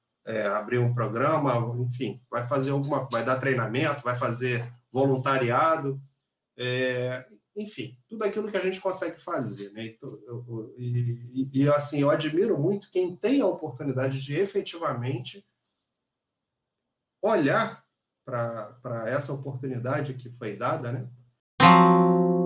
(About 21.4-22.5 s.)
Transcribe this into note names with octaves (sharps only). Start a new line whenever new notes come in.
F3 F#3 C4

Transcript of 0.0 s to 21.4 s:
é, abrir um programa, enfim, vai fazer alguma, vai dar treinamento, vai fazer voluntariado, é, enfim, tudo aquilo que a gente consegue fazer, né? Então, e, e, e, assim, eu admiro muito quem tem a oportunidade de efetivamente olhar para essa oportunidade que foi dada, né?